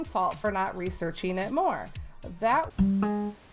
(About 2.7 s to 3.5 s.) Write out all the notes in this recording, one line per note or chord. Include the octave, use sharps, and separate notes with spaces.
G3
G#3